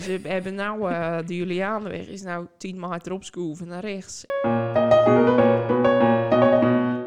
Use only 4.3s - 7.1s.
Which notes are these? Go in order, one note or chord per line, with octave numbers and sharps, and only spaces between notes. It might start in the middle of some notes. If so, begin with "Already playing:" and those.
Already playing: C#5
A#2
A#2 D#5
D#5
B2 G#4
A#4
B4
A#2 C#5
B2 B4
C#5
A#2
B2 D#5
C#5
D#5
B2